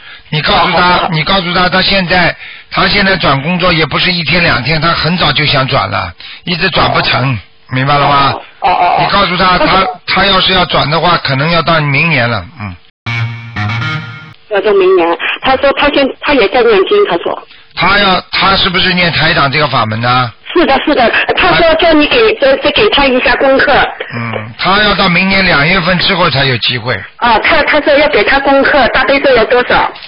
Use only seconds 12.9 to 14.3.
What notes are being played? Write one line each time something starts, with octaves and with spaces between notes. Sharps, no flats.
A#2
G#2
A#2
D#3